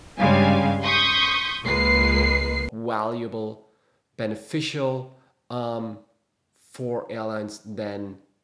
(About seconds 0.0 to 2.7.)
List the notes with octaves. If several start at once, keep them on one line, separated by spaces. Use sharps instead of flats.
G2 C#3 G3 G#3 F5 G#5
C6 C#6 D#6 G6 B6
C#2 G#3 A#3 B4 C7